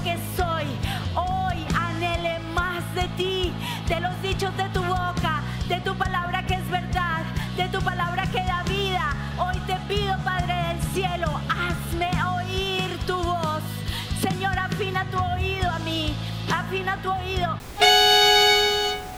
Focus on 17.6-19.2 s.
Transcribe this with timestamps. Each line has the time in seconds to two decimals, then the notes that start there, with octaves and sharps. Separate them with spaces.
17.78 G#4 F#5